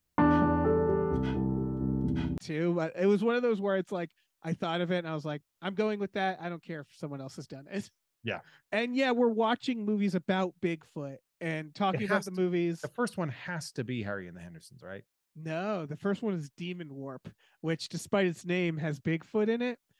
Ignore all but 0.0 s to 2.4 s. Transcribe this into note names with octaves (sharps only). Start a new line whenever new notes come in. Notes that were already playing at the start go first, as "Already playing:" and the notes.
E2 D4
E2
G3 A4
G3
C2
C2
G3
C2
E2